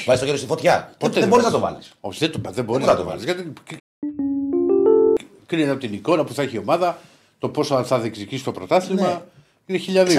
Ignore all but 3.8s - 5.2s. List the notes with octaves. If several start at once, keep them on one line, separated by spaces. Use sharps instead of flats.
D4
C#4
F4
G4
A4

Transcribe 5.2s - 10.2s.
κρίνεται από την εικόνα που θα έχει η ομάδα, το πόσο θα διεκδικήσει το πρωτάθλημα. Ναι. Είναι χιλιαδίο.